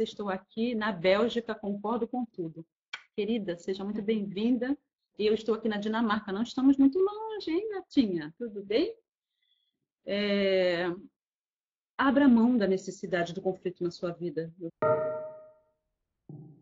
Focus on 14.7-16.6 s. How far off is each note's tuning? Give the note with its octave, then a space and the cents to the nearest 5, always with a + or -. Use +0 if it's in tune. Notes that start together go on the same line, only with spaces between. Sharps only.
A#4 -40 D#5 +0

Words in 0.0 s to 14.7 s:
Estou aqui na Bélgica, concordo com tudo. Querida, seja muito bem-vinda. Eu estou aqui na Dinamarca, não estamos muito longe, hein, Natinha? Tudo bem? É... Abra mão da necessidade do conflito na sua vida.